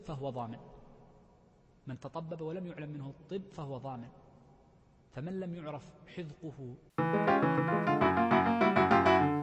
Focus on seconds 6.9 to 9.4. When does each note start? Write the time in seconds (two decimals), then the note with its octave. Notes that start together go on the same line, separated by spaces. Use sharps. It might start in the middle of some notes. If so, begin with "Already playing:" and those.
6.98 E3
7.13 G#3
7.27 C#4 F4 G4
7.42 E3
7.58 E3
7.68 F4
7.72 G#3
7.87 D3 F4
8.01 F#2 E4 F#4
8.17 A#3 F4
8.31 F#2 E4 F#4
8.46 A#3
8.61 G3 E4 F#4
8.76 F#2 E4 F#4
8.91 F#2 F4 G4
9.05 F#2 E4 F#4
9.20 D3